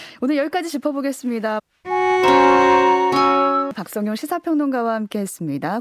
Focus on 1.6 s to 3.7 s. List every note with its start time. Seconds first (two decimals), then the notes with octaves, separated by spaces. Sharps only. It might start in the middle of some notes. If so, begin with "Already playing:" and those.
1.89 F#4 G#5
2.23 C#4 C5 E5 A#5
3.12 C#4 C#5 G#5 E6